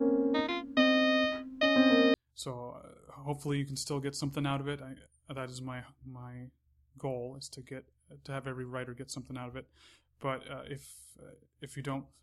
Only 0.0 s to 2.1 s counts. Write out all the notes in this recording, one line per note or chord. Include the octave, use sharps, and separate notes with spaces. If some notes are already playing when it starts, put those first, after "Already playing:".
Already playing: A#3 C4 C#4
D#4
F4
C4 D#5
C#4 D#5
C4
A#3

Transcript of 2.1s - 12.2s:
so uh, hopefully you can still get something out of it. I, that is my my goal is to get to have every writer get something out of it. But uh, if uh, if you don't,